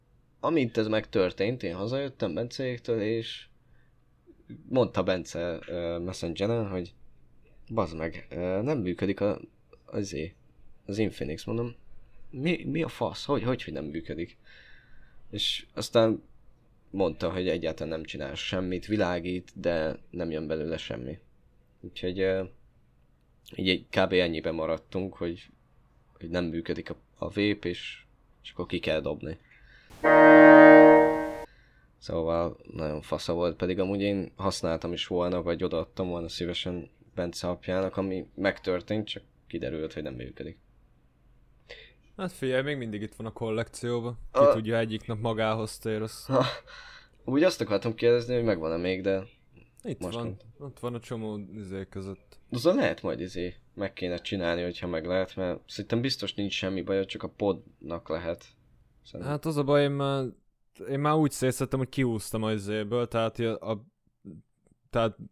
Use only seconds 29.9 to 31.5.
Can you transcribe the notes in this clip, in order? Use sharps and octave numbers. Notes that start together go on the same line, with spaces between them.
A#2 D#3 D#4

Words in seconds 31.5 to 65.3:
Szóval nagyon fasza volt, pedig amúgy én használtam is volna, vagy odaadtam volna szívesen Bence apjának, ami megtörtént, csak kiderült, hogy nem működik. Hát figyelj, még mindig itt van a kollekcióban. Ki a... tudja, egyik nap magához tér, azt... Úgy azt akartam kérdezni, hogy megvan-e még, de itt Most van, mint. ott van a csomó izé között. Azon lehet majd izé, meg kéne csinálni, hogyha meg lehet, mert szerintem biztos nincs semmi baj, csak a podnak lehet. Szerintem. Hát az a baj, én már, én már úgy szétszettem, hogy kiúztam az izéből, tehát a, a tehát